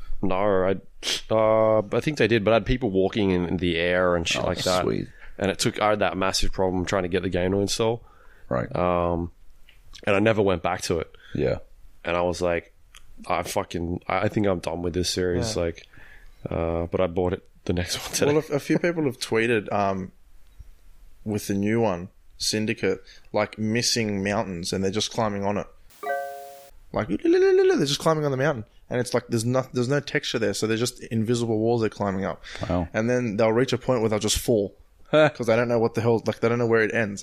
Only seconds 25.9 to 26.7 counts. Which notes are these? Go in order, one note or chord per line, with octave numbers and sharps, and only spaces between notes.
G#4 C#5 F5